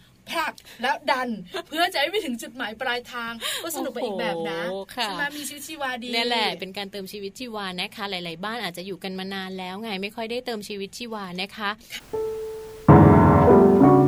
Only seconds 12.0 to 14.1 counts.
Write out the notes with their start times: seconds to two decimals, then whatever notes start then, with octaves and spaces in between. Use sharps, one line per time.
12.13 A4
12.88 F#1 E2 G#2 D3 E3
13.47 F3 G3 A3 B3
13.80 C#3 D4 F#4 C#6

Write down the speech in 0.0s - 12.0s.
ผลักแล้วดันเพื่อจะให้ไปถึงจุดหมายปลายทาง ก็สนุกไปอีกแบบนะใช่ไหมมีชีวิตชีวาดีนี่แหละเป็นการเติมชีวิตชีวานะคะ หลาย ๆ บ้านอาจจะอยู่กันมานานแล้วไงไม่ค่อยได้เติมชีวิตชีวานะคะ